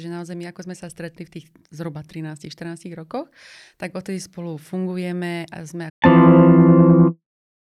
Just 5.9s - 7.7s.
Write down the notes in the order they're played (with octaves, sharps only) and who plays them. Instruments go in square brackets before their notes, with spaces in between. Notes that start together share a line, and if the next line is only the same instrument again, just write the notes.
[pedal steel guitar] E3 F3 C4 A5